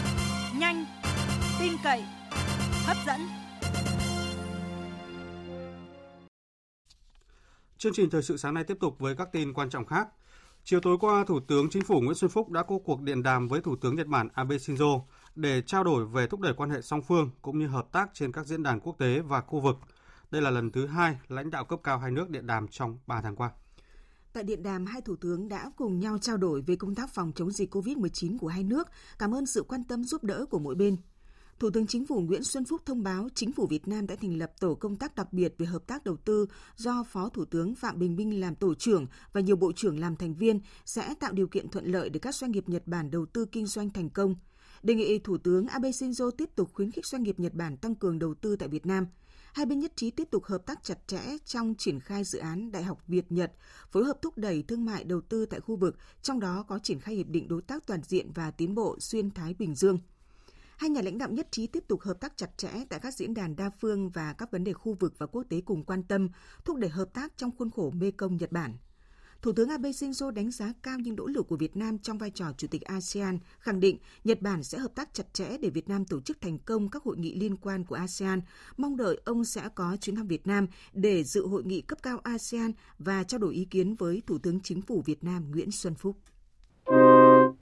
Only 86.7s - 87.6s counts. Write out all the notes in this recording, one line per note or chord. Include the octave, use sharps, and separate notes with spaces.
C3 D#4 F#4 C5